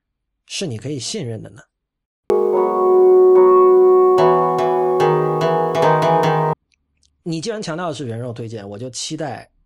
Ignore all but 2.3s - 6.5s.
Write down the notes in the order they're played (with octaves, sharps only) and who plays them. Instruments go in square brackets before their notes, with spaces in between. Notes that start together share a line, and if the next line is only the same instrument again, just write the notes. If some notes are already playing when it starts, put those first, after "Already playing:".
Already playing: [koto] G#3 A#3 [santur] F#4
[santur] F#3 B3 F#4
F#3 B3 F#4
[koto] E3 [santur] F#3 B3 F#4
[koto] E3
[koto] D#3 [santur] G#3 D#4 G#4
[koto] E3
E3
[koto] D#3 [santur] G#3 D#4 G#4
[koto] E3
D#3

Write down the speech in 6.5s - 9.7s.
你既然强调的是人肉推荐，我就期待，